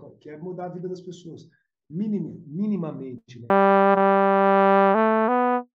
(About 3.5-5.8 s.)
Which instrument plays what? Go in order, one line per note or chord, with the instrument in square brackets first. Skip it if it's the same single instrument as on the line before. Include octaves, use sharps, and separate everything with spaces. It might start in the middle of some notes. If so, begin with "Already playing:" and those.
Already playing: [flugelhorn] G3
G3
A3
B3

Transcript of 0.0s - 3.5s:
que é mudar a vida das pessoas. Minim, minimamente, né?